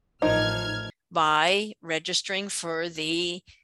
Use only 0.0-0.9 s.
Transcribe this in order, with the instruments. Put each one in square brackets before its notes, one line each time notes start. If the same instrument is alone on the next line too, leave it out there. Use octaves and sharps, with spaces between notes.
[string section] A1 F6 G#6 [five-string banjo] D#3 F3 D#4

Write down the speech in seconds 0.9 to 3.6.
by registering for the